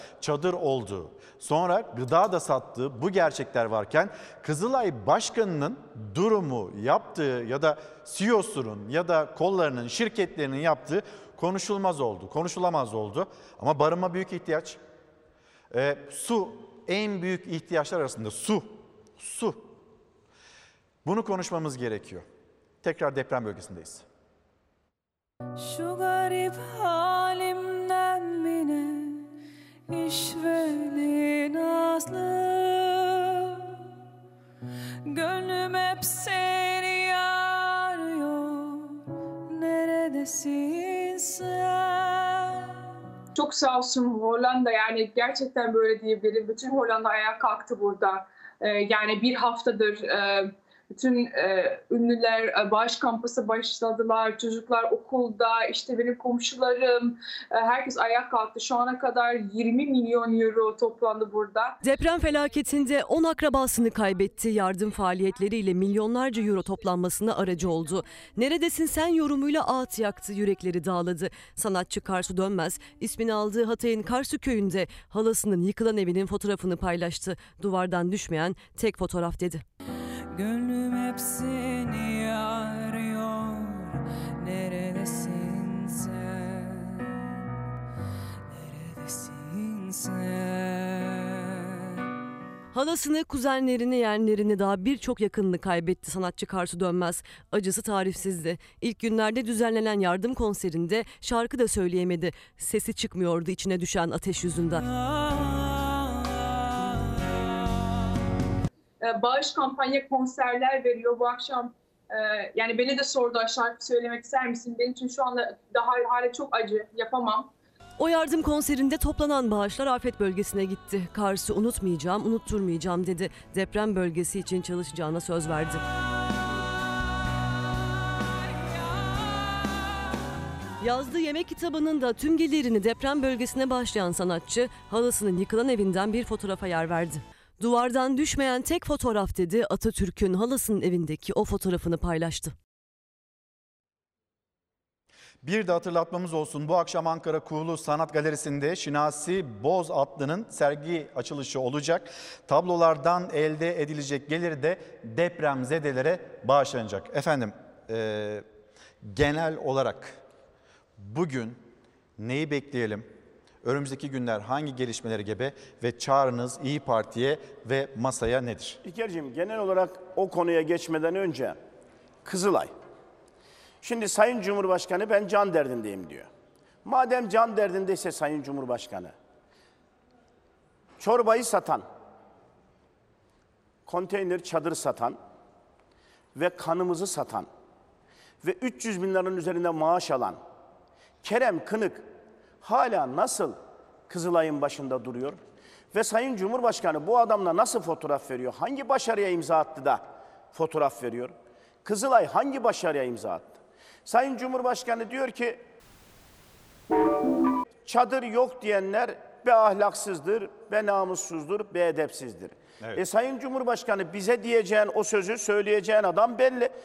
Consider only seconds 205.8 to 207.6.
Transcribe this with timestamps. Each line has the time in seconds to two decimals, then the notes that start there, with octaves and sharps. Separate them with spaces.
206.90 D#4 E4 G4 A4 F#5 A#5
207.05 D5 D6
207.23 C4 E4
207.44 B5 D6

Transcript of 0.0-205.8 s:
çadır olduğu, sonra gıda da sattığı bu gerçekler varken Kızılay Başkanı'nın durumu yaptığı ya da CEO'sunun ya da kollarının, şirketlerinin yaptığı konuşulmaz oldu, konuşulamaz oldu. Ama barınma büyük ihtiyaç. Ee, su en büyük ihtiyaçlar arasında su, su. Bunu konuşmamız gerekiyor. Tekrar deprem bölgesindeyiz. Şu garip halimden mi ne işveli nazlı Gönlüm hep seni Çok sağ olsun Hollanda yani gerçekten böyle diyebilirim. Bütün Hollanda ayağa kalktı burada. Ee, yani bir haftadır e, bütün e, ünlüler e, bağış kampası başladılar. Çocuklar okulda, işte benim komşularım, e, herkes ayağa kalktı. Şu ana kadar 20 milyon euro toplandı burada. Deprem felaketinde 10 akrabasını kaybetti. Yardım faaliyetleriyle milyonlarca euro toplanmasına aracı oldu. Neredesin sen yorumuyla ağıt yaktı, yürekleri dağladı. Sanatçı Karsu Dönmez ismini aldığı Hatay'ın Karsu köyünde halasının yıkılan evinin fotoğrafını paylaştı. Duvardan düşmeyen tek fotoğraf dedi. Gönlüm hep seni arıyor Neredesin sen Neredesin sen Halasını, kuzenlerini, yeğenlerini daha birçok yakınını kaybetti sanatçı Karsu Dönmez. Acısı tarifsizdi. İlk günlerde düzenlenen yardım konserinde şarkı da söyleyemedi. Sesi çıkmıyordu içine düşen ateş yüzünden. E, bağış kampanya konserler veriyor bu akşam. e, yani beni de sordular şarkı söylemek ister misin? Benim için şu anda daha hala çok acı, yapamam. O yardım konserinde toplanan bağışlar afet bölgesine gitti. Kars'ı unutmayacağım, unutturmayacağım dedi. Deprem bölgesi için çalışacağına söz verdi. Yazdığı yemek kitabının da tüm gelirini deprem bölgesine başlayan sanatçı, halasının yıkılan evinden bir fotoğrafa yer verdi. Duvardan düşmeyen tek fotoğraf dedi, Atatürk'ün halasının evindeki o fotoğrafını paylaştı. Bir de hatırlatmamız olsun bu akşam Ankara Kuğulu Sanat Galerisi'nde Şinasi Boz Atlı'nın sergi açılışı olacak. Tablolardan elde edilecek geliri de depremzedelere bağışlanacak. Efendim e, genel olarak bugün neyi bekleyelim? Önümüzdeki günler hangi gelişmeleri gebe ve çağrınız İyi Parti'ye ve masaya nedir? İlker'cim genel olarak o konuya geçmeden önce Kızılay. Şimdi Sayın Cumhurbaşkanı ben can derdindeyim diyor. Madem can derdindeyse Sayın Cumhurbaşkanı, çorbayı satan, konteyner çadır satan ve kanımızı satan ve 300 bin üzerinde maaş alan Kerem Kınık hala nasıl Kızılay'ın başında duruyor? Ve Sayın Cumhurbaşkanı bu adamla nasıl fotoğraf veriyor? Hangi başarıya imza attı da fotoğraf veriyor? Kızılay hangi başarıya imza attı? Sayın Cumhurbaşkanı diyor ki